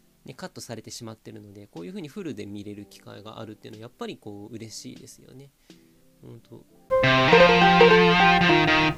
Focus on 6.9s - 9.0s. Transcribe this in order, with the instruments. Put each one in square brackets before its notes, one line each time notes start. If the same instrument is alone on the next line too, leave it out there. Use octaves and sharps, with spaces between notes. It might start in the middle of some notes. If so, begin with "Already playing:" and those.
Already playing: [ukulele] C5
[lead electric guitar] C3
D#3
[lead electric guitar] F3 [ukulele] A#4
[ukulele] C5
A#4
G4
A#4
A4
G4
[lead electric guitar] F3
[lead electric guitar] D#3 [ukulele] F4
[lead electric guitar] D#3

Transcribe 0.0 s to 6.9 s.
ね、カットされてしまってるのでこういう風にフルで見れる機会があるっていうのはやっぱりこう嬉しいですよね。本当